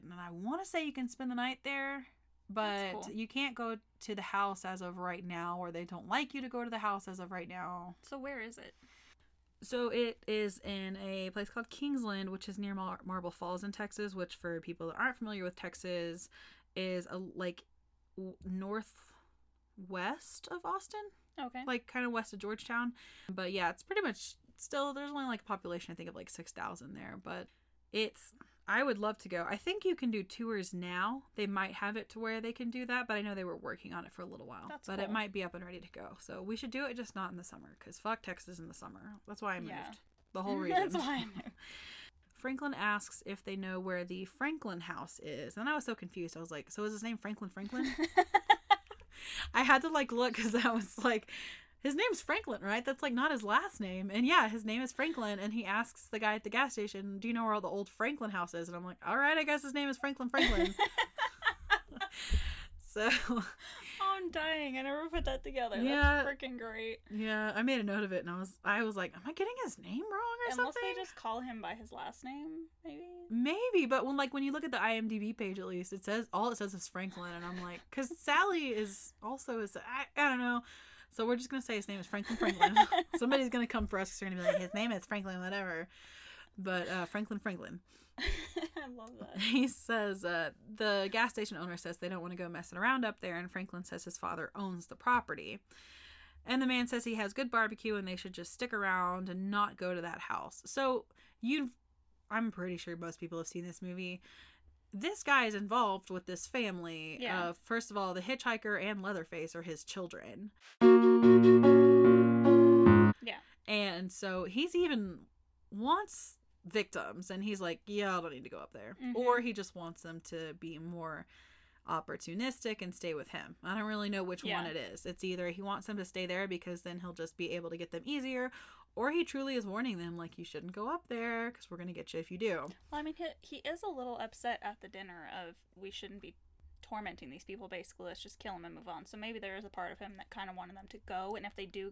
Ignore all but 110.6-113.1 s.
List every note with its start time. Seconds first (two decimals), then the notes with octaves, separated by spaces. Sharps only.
110.81 A#3 F#4
111.02 F#4
111.22 A#2 F#4
111.43 F#4
111.63 C#4 F#4
112.04 A#2
112.45 C#4 F4
112.86 G#2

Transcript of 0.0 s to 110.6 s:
And I want to say you can spend the night there, but cool. you can't go to the house as of right now, or they don't like you to go to the house as of right now. So where is it? So it is in a place called Kingsland, which is near Mar- Marble Falls in Texas. Which, for people that aren't familiar with Texas, is a like northwest of Austin, Okay. like kind of west of Georgetown. But yeah, it's pretty much still. There's only like a population I think of like six thousand there, but it's. I would love to go. I think you can do tours now. They might have it to where they can do that, but I know they were working on it for a little while. That's but it might be up and ready to go. So we should do it, just not in the summer, because fuck Texas in the summer. That's why I moved. Yeah. The whole reason. That's why I knew. Franklin asks if they know where the Franklin house is. And I was so confused. I was like, so is his name Franklin Franklin? I had to like look because I was like, his name's Franklin, right? That's like not his last name. And yeah, his name is Franklin. And he asks the guy at the gas station, Do you know where all the old Franklin house is? And I'm like, All right, I guess his name is Franklin Franklin. so. Oh, I'm dying. I never put that together. Yeah. That's freaking great. Yeah, I made a note of it and I was I was like, Am I getting his name wrong or Unless something? they just call him by his last name, maybe? Maybe, but when like when you look at the IMDb page at least, it says all it says is Franklin and I'm like, because Sally is also is I, I don't know. So we're just gonna say his name is Franklin Franklin. Somebody's gonna come for us because they're gonna be like, his name is Franklin, whatever. But uh, Franklin Franklin. I love that. He says uh, the gas station owner says they don't want to go messing around up there, and Franklin says his father owns the property. And the man says he has good barbecue and they should just stick around and not go to that house. So you I'm pretty sure most people have seen this movie this guy is involved with this family. Yeah. Uh, first of all, the hitchhiker and Leatherface are his children.